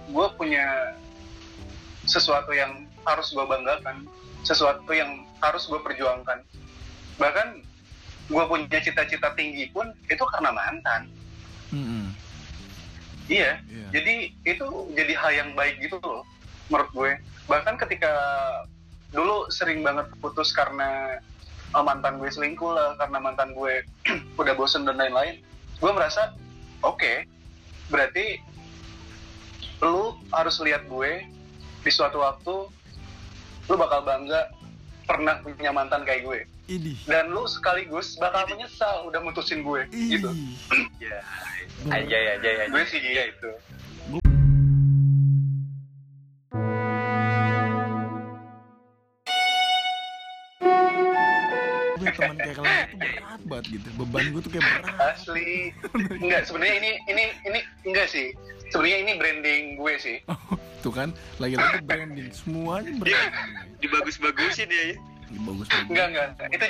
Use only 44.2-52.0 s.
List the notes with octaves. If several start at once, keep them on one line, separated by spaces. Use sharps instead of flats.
C#3
A2 B3
F#5
F#4
A5
B4